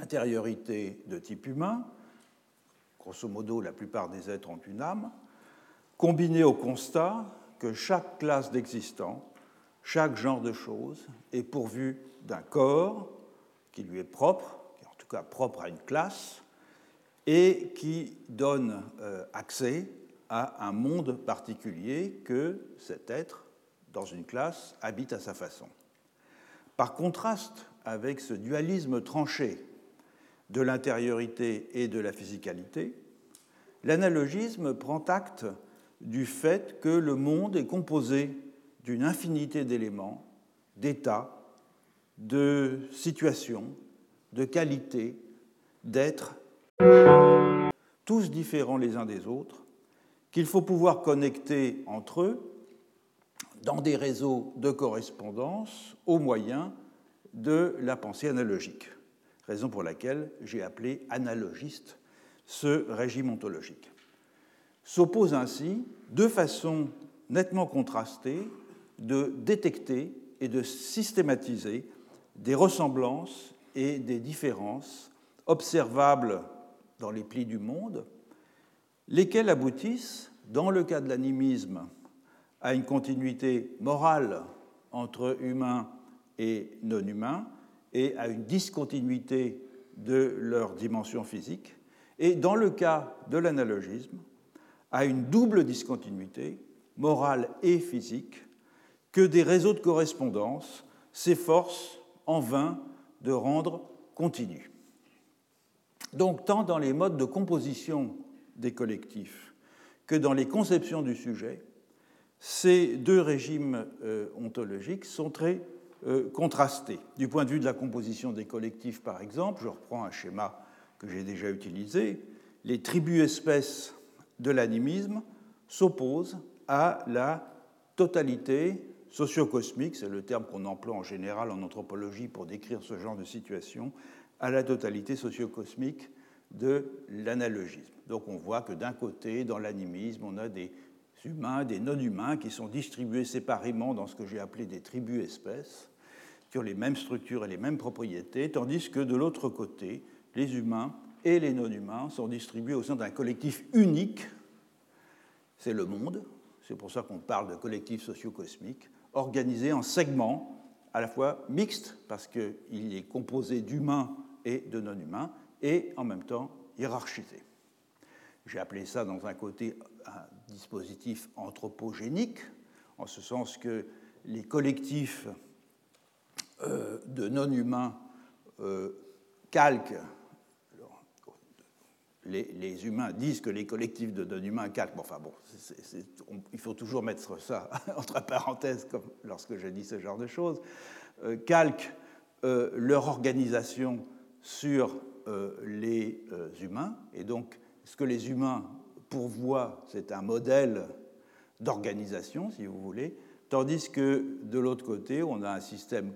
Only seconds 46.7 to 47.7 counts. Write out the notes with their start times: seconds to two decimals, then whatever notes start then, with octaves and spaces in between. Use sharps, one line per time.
46.80 F#3 B4
47.06 D3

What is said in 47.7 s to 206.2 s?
tous différents les uns des autres, qu'il faut pouvoir connecter entre eux dans des réseaux de correspondance au moyen de la pensée analogique, raison pour laquelle j'ai appelé analogiste ce régime ontologique. S'opposent ainsi deux façons nettement contrastées de détecter et de systématiser des ressemblances et des différences observables dans les plis du monde, lesquelles aboutissent, dans le cas de l'animisme, à une continuité morale entre humains et non-humains et à une discontinuité de leur dimension physique, et dans le cas de l'analogisme, à une double discontinuité, morale et physique, que des réseaux de correspondance s'efforcent en vain de rendre continu. Donc, tant dans les modes de composition des collectifs que dans les conceptions du sujet, ces deux régimes euh, ontologiques sont très euh, contrastés. Du point de vue de la composition des collectifs, par exemple, je reprends un schéma que j'ai déjà utilisé, les tribus-espèces de l'animisme s'opposent à la totalité sociocosmique, c'est le terme qu'on emploie en général en anthropologie pour décrire ce genre de situation, à la totalité sociocosmique de l'analogisme. Donc on voit que d'un côté, dans l'animisme, on a des humains, des non-humains qui sont distribués séparément dans ce que j'ai appelé des tribus-espèces, qui ont les mêmes structures et les mêmes propriétés, tandis que de l'autre côté, les humains et les non-humains sont distribués au sein d'un collectif unique, c'est le monde, c'est pour ça qu'on parle de collectif socio-cosmique, organisé en segments à la fois mixtes, parce qu'il est composé d'humains et de non-humains, et en même temps hiérarchisé. J'ai appelé ça dans un côté un dispositif anthropogénique, en ce sens que les collectifs euh, de non-humains euh, calquent les, humains disent que les collectifs de non-humains calquent. enfin bon, il faut toujours mettre ça entre parenthèses, comme lorsque je dis ce genre de choses. Euh, calquent euh, leur organisation sur euh, les humains, et donc ce que les humains pourvoient, c'est un modèle d'organisation, si vous voulez, tandis que de l'autre côté, on a un système